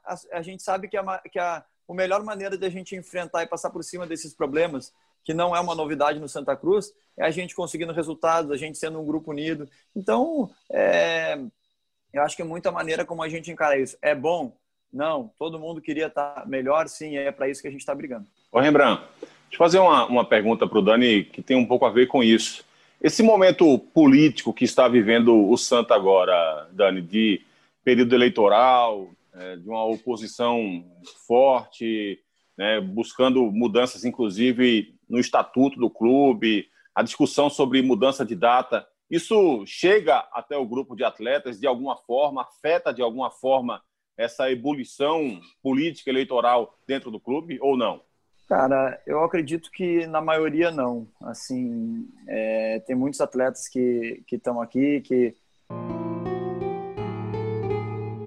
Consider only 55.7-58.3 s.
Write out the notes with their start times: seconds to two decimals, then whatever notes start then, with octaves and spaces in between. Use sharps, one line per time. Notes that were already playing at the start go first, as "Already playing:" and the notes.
Already playing: A#2 F3 G#3
55.89 E4
56.26 F#4
56.61 G4
56.97 A2 F#3 G#4
57.34 A4
57.63 G4
57.70 G#4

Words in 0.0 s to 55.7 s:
A, a gente sabe que, a, que a, melhor maneira de a gente enfrentar e passar por cima desses problemas, que não é uma novidade no Santa Cruz, é a gente conseguindo resultados, a gente sendo um grupo unido. Então, é, eu acho que é muita maneira como a gente encara isso. É bom? Não. Todo mundo queria estar melhor? Sim, é para isso que a gente está brigando. Ô, Rembrandt, deixa eu fazer uma, uma pergunta para o Dani que tem um pouco a ver com isso. Esse momento político que está vivendo o Santa agora, Dani, de período eleitoral, é, de uma oposição forte, né, buscando mudanças, inclusive, no estatuto do clube, a discussão sobre mudança de data, isso chega até o grupo de atletas de alguma forma, afeta de alguma forma essa ebulição política eleitoral dentro do clube ou não? Cara, eu acredito que na maioria não. Assim, é, tem muitos atletas que estão aqui que